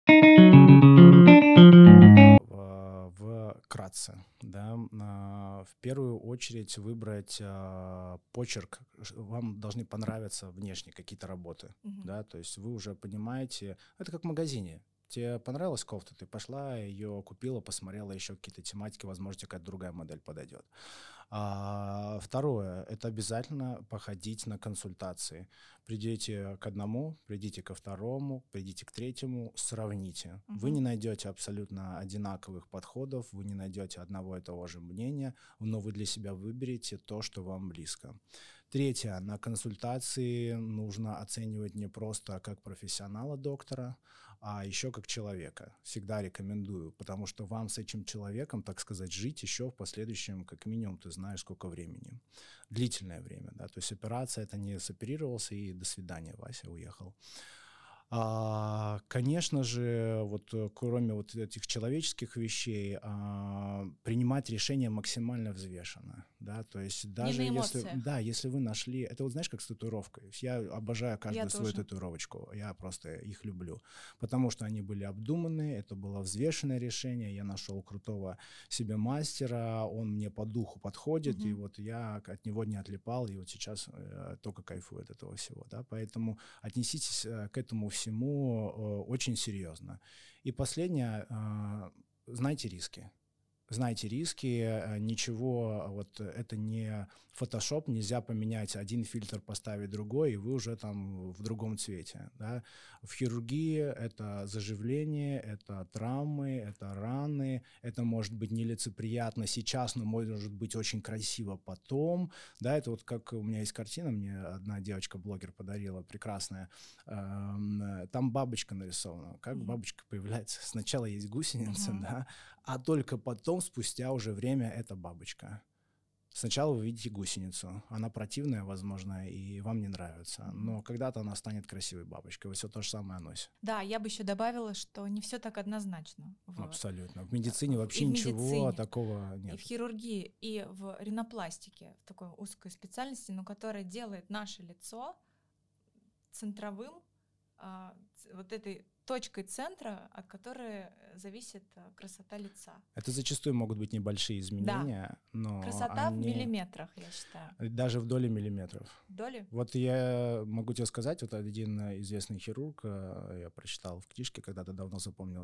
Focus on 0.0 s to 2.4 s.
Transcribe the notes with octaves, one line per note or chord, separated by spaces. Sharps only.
D#4
D#4
F#3
C#3
C#3
C#3
F3
F3
D4
D4
F3
F3
G#2
G#2
C#4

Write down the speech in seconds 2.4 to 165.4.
в, в кратце. Да? А, в первую очередь выбрать а, почерк. Вам должны понравиться внешне какие-то работы. Угу. Да? То есть вы уже понимаете, это как в магазине. Тебе понравилась кофта, ты пошла, ее купила, посмотрела еще какие-то тематики, возможно, какая-то другая модель подойдет. А, второе, это обязательно походить на консультации. Придите к одному, придите ко второму, придите к третьему, сравните. Угу. Вы не найдете абсолютно одинаковых подходов, вы не найдете одного и того же мнения, но вы для себя выберете то, что вам близко. Третье, на консультации нужно оценивать не просто как профессионала доктора, а еще как человека. Всегда рекомендую, потому что вам с этим человеком, так сказать, жить еще в последующем, как минимум, ты знаешь, сколько времени. Длительное время, да. То есть операция, это не соперировался и до свидания, Вася уехал. А, конечно же, вот э, кроме вот этих человеческих вещей, а, принимать решение максимально взвешенно, да, то есть даже если, да, если вы нашли, это вот знаешь, как с татуировкой, я обожаю каждую я свою тоже. татуировочку, я просто их люблю, потому что они были обдуманные, это было взвешенное решение, я нашел крутого себе мастера, он мне по духу подходит, угу. и вот я от него не отлипал, и вот сейчас э, только кайфую от этого всего, да, поэтому отнеситесь э, к этому всему э, очень серьезно. И последнее, э, знайте риски знаете риски, э, ничего, вот это не фотошоп, нельзя поменять один фильтр, поставить другой, и вы уже там в другом цвете. Да? В хирургии это заживление, это травмы, это раны, это может быть нелицеприятно сейчас, но может быть очень красиво потом. Да, это вот как у меня есть картина, мне одна девочка-блогер подарила, прекрасная. Эм, там бабочка нарисована. Как бабочка появляется? Сначала есть гусеница, да, а только потом потом, спустя уже время, эта бабочка. Сначала вы видите гусеницу. Она противная, возможно, и вам не нравится. Но когда-то она станет красивой бабочкой. Вы все то же самое носите. Да, я бы еще добавила, что не все так однозначно. В... Абсолютно. В медицине вообще и ничего медицине, такого нет. И в хирургии, и в ринопластике, в такой узкой специальности, но которая делает наше лицо центровым а, вот этой точкой центра, от которой зависит э, красота лица. Это зачастую могут быть небольшие изменения, да. но красота они... в миллиметрах, я считаю. Даже в доли миллиметров. Доли? Вот я могу тебе сказать, вот один известный хирург, э, я прочитал в книжке, когда-то давно запомнил